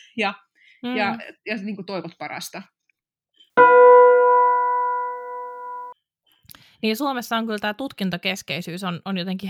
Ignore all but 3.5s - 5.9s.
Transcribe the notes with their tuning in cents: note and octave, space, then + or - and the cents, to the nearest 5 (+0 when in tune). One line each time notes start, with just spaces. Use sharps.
B4 +0 F5 +35